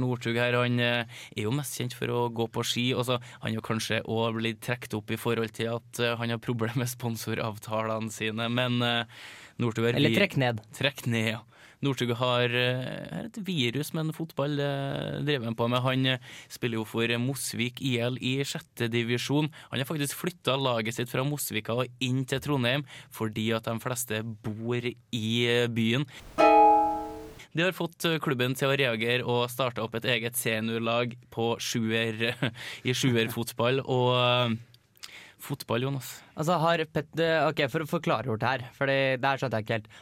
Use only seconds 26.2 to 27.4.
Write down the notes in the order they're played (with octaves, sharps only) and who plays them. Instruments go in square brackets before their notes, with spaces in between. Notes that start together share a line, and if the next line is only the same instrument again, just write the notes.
[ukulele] D#4 A4 E5 G#5